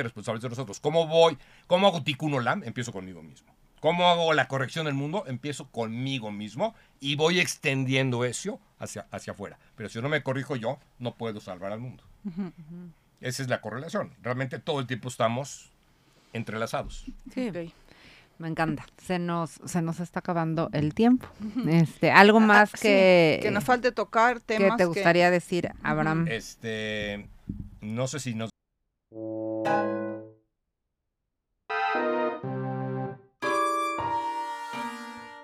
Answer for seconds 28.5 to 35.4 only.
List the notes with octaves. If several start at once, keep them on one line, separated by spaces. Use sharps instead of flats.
A2
G#3 B4 G#5
A4 F5 G5 B5 D#6 E6
B3 D#4 F4 A#4 D#5
C3 G3
E4 G4 G#4 D5 C#6 D6 G#6
D4 A#4 A#5
A#3 B3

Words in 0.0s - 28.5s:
responsables de nosotros. ¿Cómo voy? ¿Cómo hago tikkun olam? Empiezo conmigo mismo. ¿Cómo hago la corrección del mundo? Empiezo conmigo mismo y voy extendiendo eso hacia, hacia afuera. Pero si no me corrijo yo, no puedo salvar al mundo. Esa es la correlación. Realmente todo el tiempo estamos entrelazados. Sí. Ok. Me encanta. Se nos, se nos está acabando el tiempo. Este, algo más Ah, sí, que, que nos falte tocar que temas te gustaría decir, Abraham. Este, no sé si nos